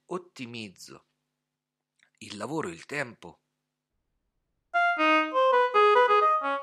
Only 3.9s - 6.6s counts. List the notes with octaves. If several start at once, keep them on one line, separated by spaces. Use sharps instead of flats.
F5
D#4
C5
B4
G#4
B4
G#4
D#5
C#4